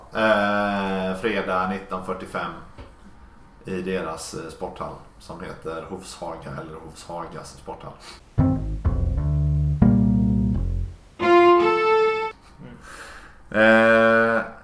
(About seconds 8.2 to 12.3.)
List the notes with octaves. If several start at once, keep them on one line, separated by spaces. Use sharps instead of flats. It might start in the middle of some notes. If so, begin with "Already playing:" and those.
A1 F#2 D#3 C4
G#1
E1 B1 F2
D2
C2 A#2 G3 A#3
F1
F4
A4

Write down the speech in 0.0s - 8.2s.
Eh, fredag 19.45 i deras eh, sporthall som heter Hovshaga eller Hovshagas sporthall.